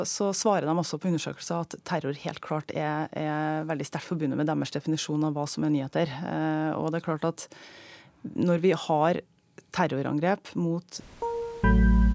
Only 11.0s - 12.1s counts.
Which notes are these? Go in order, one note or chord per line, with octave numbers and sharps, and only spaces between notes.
A#4
A1 F#3 A3 B5 G6